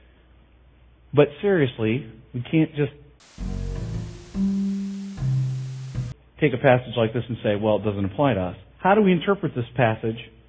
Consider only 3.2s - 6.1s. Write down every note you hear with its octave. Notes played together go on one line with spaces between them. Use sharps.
F#1 F#2
A1
F4
G3
C3 D#3
B2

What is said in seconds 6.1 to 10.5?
take a passage like this and say, well, it doesn't apply to us. How do we interpret this passage